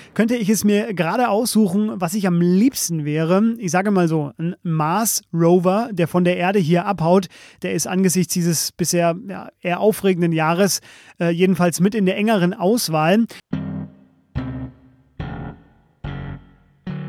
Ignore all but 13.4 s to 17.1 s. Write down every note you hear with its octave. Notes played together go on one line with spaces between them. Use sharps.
F#2 D#3 G3 C4
C#2 B2 G#3 C4
E1 D2 C#3
F#1 E2 C#3
D3 F#3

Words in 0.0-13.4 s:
Könnte ich es mir gerade aussuchen, was ich am liebsten wäre? Ich sage mal so, ein Mars Rover, der von der Erde hier abhaut, der ist angesichts dieses bisher ja, eher aufregenden Jahres äh, jedenfalls mit in der engeren Auswahl.